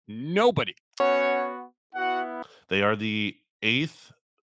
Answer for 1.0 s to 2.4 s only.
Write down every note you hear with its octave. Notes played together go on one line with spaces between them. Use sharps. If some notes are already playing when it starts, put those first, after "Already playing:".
Already playing: B3 C#4 F#4 C#5
B3 E4 F#4 F#5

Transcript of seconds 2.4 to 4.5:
They are the eighth